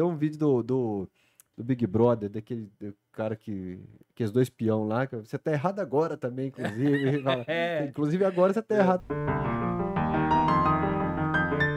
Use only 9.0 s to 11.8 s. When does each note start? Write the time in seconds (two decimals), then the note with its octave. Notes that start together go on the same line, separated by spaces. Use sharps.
9.10 D3
9.28 C2
9.45 A#2
9.61 F3
9.79 G3
9.96 D#2
10.14 D#3
10.31 G1 A#5
10.48 F2 C6
10.65 D#3 D#6
10.83 G3
11.00 F2
11.17 D#3
11.34 F2 G6
11.51 D3
11.60 A6